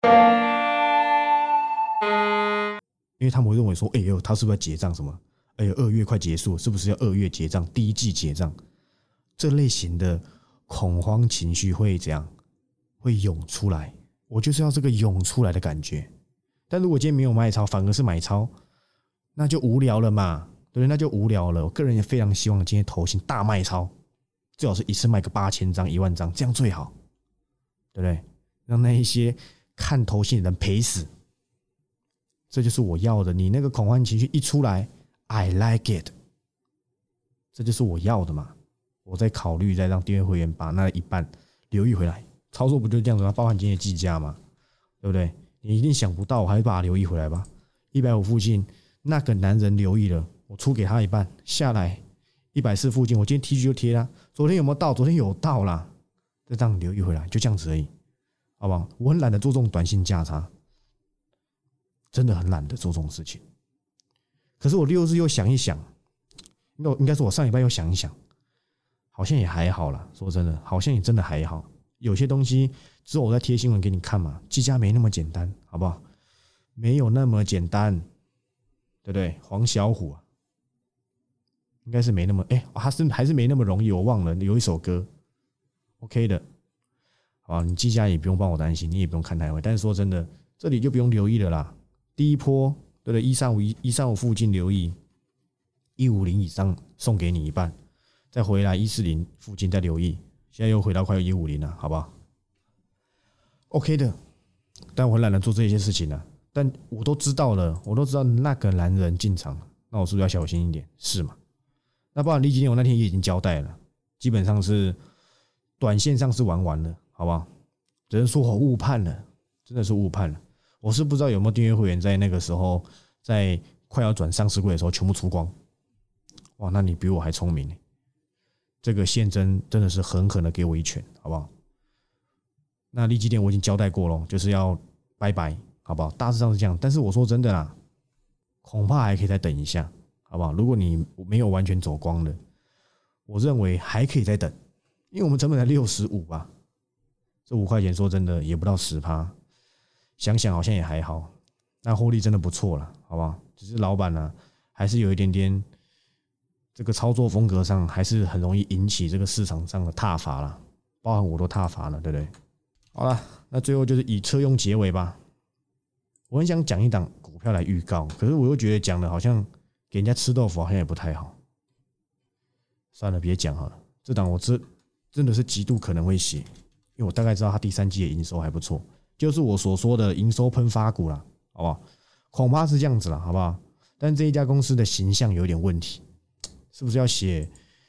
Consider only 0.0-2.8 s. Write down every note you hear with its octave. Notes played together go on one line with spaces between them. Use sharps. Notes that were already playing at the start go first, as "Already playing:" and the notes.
A#3 D4 A5
G#3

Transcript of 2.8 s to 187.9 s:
因为他们会认为说：“哎呦，他是不是要结账？什么？哎呦，二月快结束，是不是要二月结账？第一季结账？”这类型的恐慌情绪会怎样？会涌出来。我就是要这个涌出来的感觉。但如果今天没有卖超，反而是买超，那就无聊了嘛？对，那就无聊了。我个人也非常希望今天投信大卖超，最好是一次卖个八千张、一万张，这样最好。对不对？让那一些看头信的人赔死，这就是我要的。你那个恐慌情绪一出来，I like it，这就是我要的嘛。我在考虑再让订阅会员把那一半留意回来，操作不就这样子吗？包含今天计价嘛，对不对？你一定想不到，我还是把它留意回来吧。一百五附近那个男人留意了，我出给他一半下来，一百四附近我今天 T 恤就贴了。昨天有没有到？昨天有到啦。就这样留意回来，就这样子而已，好不好？我很懒得做这种短信价差，真的很懒得做这种事情。可是我六日又想一想，那应该是我上礼拜又想一想，好像也还好了。说真的，好像也真的还好。有些东西之后我再贴新闻给你看嘛，计价没那么简单，好不好？没有那么简单，对不对？黄小虎啊，应该是没那么哎，还是还是没那么容易。我忘了有一首歌。OK 的，好吧，你计价也不用帮我担心，你也不用看台位。但是说真的，这里就不用留意了啦。第一波，对不对？一三五一一三五附近留意，一五零以上送给你一半，再回来一四零附近再留意。现在又回到快一五零了，好不好？OK 的，但我懒得做这些事情了。但我都知道了，我都知道那个男人进场了，那我是不是要小心一点？是吗？那不然李金我那天也已经交代了，基本上是。短线上是玩完了，好不好？只能说我误判了，真的是误判了。我是不知道有没有订阅会员在那个时候，在快要转上市柜的时候全部出光。哇，那你比我还聪明呢。这个现真真的是狠狠的给我一拳，好不好？那利基店我已经交代过了，就是要拜拜，好不好？大致上是这样。但是我说真的啦，恐怕还可以再等一下，好不好？如果你没有完全走光的，我认为还可以再等。因为我们成本才六十五吧，这五块钱说真的也不到十趴，想想好像也还好，那获利真的不错了，好不好？只是老板呢，还是有一点点这个操作风格上，还是很容易引起这个市场上的踏伐了，包含我都踏伐了，对不对？好了，那最后就是以车用结尾吧。我很想讲一档股票来预告，可是我又觉得讲的好像给人家吃豆腐，好像也不太好。算了，别讲好了，这档我知。真的是极度可能会写，因为我大概知道它第三季的营收还不错，就是我所说的营收喷发股了，好不好？恐怕是这样子了，好不好？但这一家公司的形象有点问题，是不是要写？